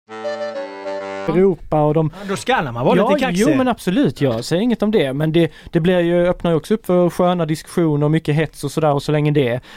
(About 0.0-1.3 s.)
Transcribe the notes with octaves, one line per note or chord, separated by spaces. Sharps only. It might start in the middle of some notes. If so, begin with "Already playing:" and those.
A2
D5
D5
G2 C#5
G2 D5
G2